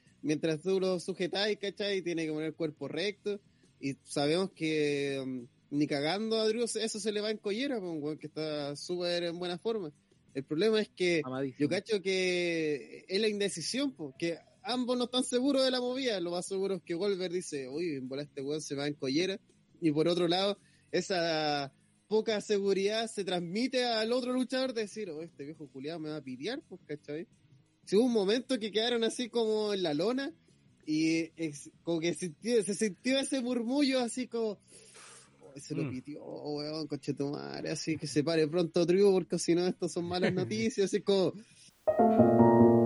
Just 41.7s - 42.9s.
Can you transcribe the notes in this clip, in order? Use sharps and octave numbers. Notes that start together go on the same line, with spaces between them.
D#5
A3 F5
A#2 D#5
A#2 A#5
A#2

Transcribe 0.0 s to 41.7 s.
mientras tú lo sujetáis, ¿cachai? Tiene que poner el cuerpo recto. Y sabemos que um, ni cagando a Drew eso se le va en collera, pues, un weón que está súper en buena forma. El problema es que Amadísimo. yo cacho que es la indecisión, porque ambos no están seguros de la movida. Lo más seguro es que Goldberg dice, uy, en bola este weón se va en collera. Y por otro lado, esa poca seguridad se transmite al otro luchador de decir, oh, este viejo culiado me va a pitear, pues, ¿cachai? Si hubo un momento que quedaron así como en la lona y es, como que sintió- se sintió ese murmullo así como, "Oh, se lo Mm. pitió, weón, conchetumare, así que se pare pronto Drew porque si no esto son malas noticias, así como...